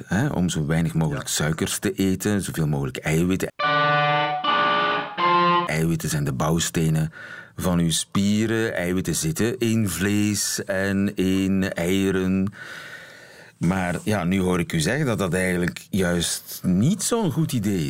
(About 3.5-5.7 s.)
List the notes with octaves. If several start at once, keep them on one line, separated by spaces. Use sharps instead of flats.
D5 F#5
D4 G#4
F3 C5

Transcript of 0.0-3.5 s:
Hè, om zo weinig mogelijk ja. suikers te eten, zoveel mogelijk eiwitten.